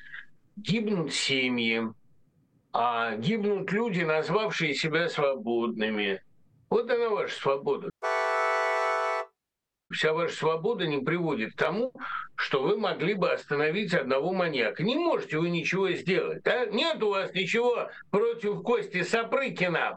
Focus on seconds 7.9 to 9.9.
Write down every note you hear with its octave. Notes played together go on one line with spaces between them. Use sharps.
G4 A4 B4 E5 F#5 C#6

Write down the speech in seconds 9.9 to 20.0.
Вся ваша свобода не приводит к тому, что вы могли бы остановить одного маньяка. Не можете вы ничего сделать. А? Нет у вас ничего против Кости Сапрыкина.